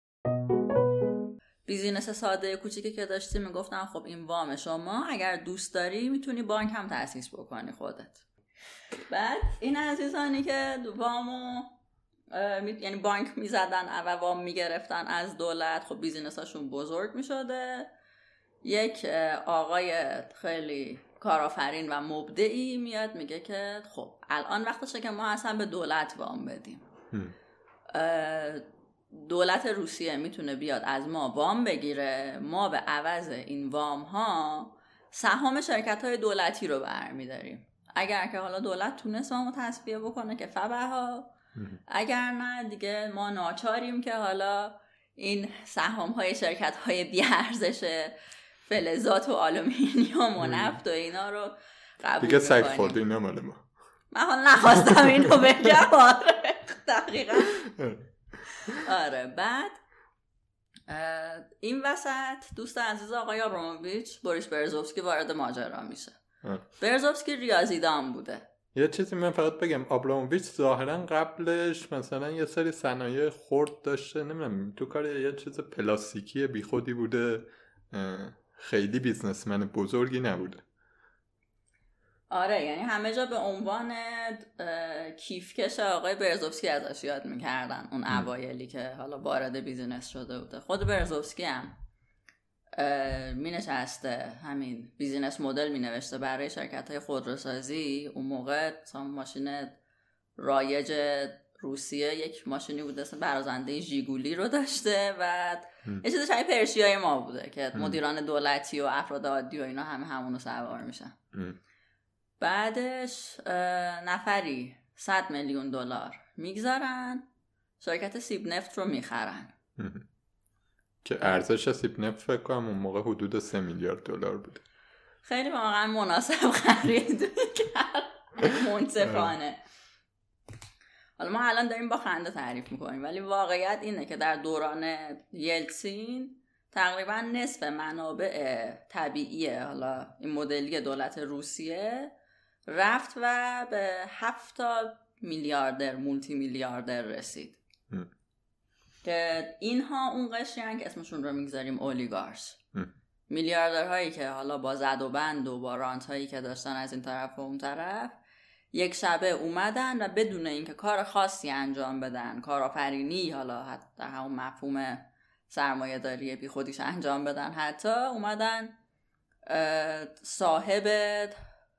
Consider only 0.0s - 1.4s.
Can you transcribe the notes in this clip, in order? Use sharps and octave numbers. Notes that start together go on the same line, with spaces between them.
B2 D#5
G#3 B3 F#4
C#5
B2 B4
G#3 B3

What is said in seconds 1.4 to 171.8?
بیزینس ساده کوچیکی که داشتی می‌گفتن خب این وام شما اگر دوست داری می‌تونی بانک هم تأسیس بکنی خودت. بعد این عزیزانی که وامو یعنی بانک می‌زدن و وام می‌گرفتن از دولت خب بیزینساشون بزرگ می‌شده. یک آقای خیلی کارآفرین و مبدعی میاد میگه که خب الان وقتشه که ما اصلا به دولت وام بدیم. دولت روسیه می‌تونه بیاد از ما وام بگیره ما به عوض این وام ها سهام شرکت های دولتی رو برمیداریم. اگر که حالا دولت تونست ما تصفیه بکنه که فبه ها اگر نه دیگه ما ناچاریم که حالا این سهام های شرکت های بیارزش فلزات و آلومینیوم و نفت و اینا رو قبول دیگه سگ مال ما. من حالا نخواستم اینو بگم. آره دقیقا. آره بعد این وسط دوست عزیز آقای آبراموویچ بوریس برزوفسکی وارد ماجرا میشه. برزوفسکی ریاضیدان بوده. یه چیزی من فقط بگم آبراموویچ ظاهرا قبلش مثلا یه سری صنایع خرد داشته نمی‌دونم تو کار یه چیز پلاستیکی بیخودی بوده خیلی businessman بزرگی نبوده. آره یعنی همه جا به عنوان کیفکش آقای برزوفسکی ازش یاد می‌کردن اون اوایلی که حالا وارد business شده بوده. خود برزوفسکی هم می نشسته همین business model می نوشته برای شرکت های خودروسازی. اون موقع ماشین رایج روسیه یک ماشینی بوده برند ژیگولی رو داشته. و یه چیز شبیه پرشیای ما بوده که مدیران دولتی و افراد عادی و اینا همه همونو سوار میشن. بعدش نفری 100 میلیون دلار می‌گذارن. شرکت سیب نفت رو می‌خرن. که ارزش سیپنپ فکر کنم اون موقع حدود سه میلیارد دلار بوده. خیلی واقعا مناسب خرید منصفانه. حالا ما الان داریم با خنده تعریف می‌کنیم ولی واقعیت اینه که در دوران یلسین تقریبا نصف منابع طبیعی حالا این مدلی دولت روسیه رفت و به هفت میلیاردر مولتی میلیاردر رسید که اینها اون قشری که اسمشون رو می‌گذاریم اولیگارس میلیاردرهایی که حالا با زد و بند و با رانت هایی که داشتن از این طرف و اون طرف یک شبه اومدن و بدون اینکه کار خاصی انجام بدن کارآفرینی حالا حتی همون مفهوم سرمایه داری بی خودیش انجام بدن حتی اومدن صاحب